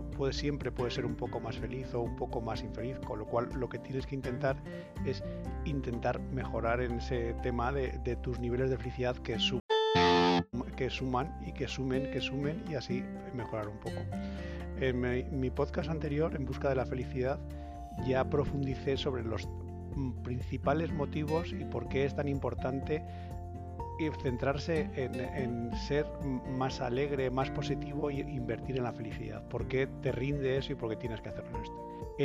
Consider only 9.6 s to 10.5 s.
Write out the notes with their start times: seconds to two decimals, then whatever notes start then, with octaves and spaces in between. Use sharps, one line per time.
9.70 A4
9.96 F2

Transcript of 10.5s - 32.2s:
que suman y que sumen, que sumen y así mejorar un poco. En mi podcast anterior, En Busca de la Felicidad, ya profundicé sobre los principales motivos y por qué es tan importante centrarse en, ser más alegre, más positivo e invertir en la felicidad. ¿Por qué te rinde eso y por qué tienes que hacerlo en este?